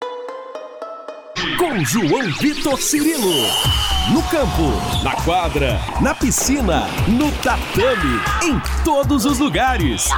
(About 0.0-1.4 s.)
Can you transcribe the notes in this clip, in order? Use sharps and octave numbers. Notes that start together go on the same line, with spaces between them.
B4
C5
D#5
E5
D#5